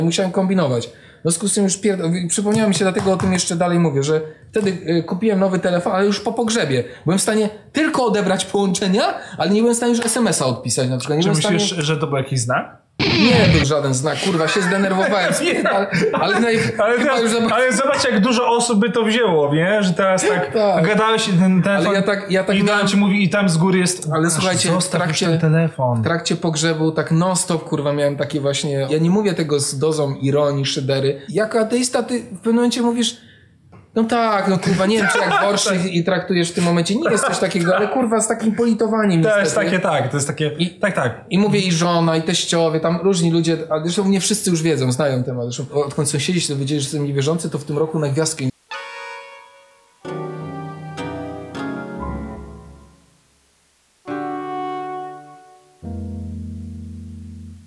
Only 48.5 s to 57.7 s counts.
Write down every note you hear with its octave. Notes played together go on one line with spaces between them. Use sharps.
A#4 B4 C#5 A5 D#6 F#6
D#3 F3 F#3 C4 D4 F#4 G4
G1 F#2
F2 A#2 D3 E3 D#4 G5
C#3 F#3 A3 D#4 F4 G#4
C#2 A2 E3 B5 C6
D3 F#4 G4
F2 E3 G#3 A#3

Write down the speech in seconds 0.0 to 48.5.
Musiałem kombinować. W związku z tym już pierd... przypomniało mi się, dlatego o tym jeszcze dalej mówię, że wtedy y, kupiłem nowy telefon, ale już po pogrzebie. Byłem w stanie tylko odebrać połączenia, ale nie byłem w stanie już SMS-a odpisać na przykład. Nie Czy w stanie... myślisz, że to był jakiś znak? Nie był żaden znak, kurwa, się zdenerwowałem. ale, ale, naj, Ale, teraz, już ale zobacz, jak dużo osób by to wzięło, nie? Że teraz tak, Tak. gadałeś ten telefon Ale ja tak- ja tak i miałem- ci mówi i tam z góry jest Ale "Aż słuchajcie, w trakcie-. W trakcie pogrzebu tak non-stop, kurwa, miałem takie właśnie... Ja nie mówię tego z dozą ironii, szydery. Jako ateista ty w pewnym momencie mówisz... No tak, no kurwa, nie wiem czy jak gorszy i traktujesz w tym momencie. Nie jest coś takiego, ale kurwa z takim politowaniem To jest niestety. takie tak, to jest takie, I- tak, tak. I mówię i żona, i teściowie, tam różni ludzie, a zresztą nie wszyscy już wiedzą, znają temat. Zresztą odkąd sąsiedzi się dowiedzieli, że jestem niewierzący, to w tym roku na gwiazdkę nie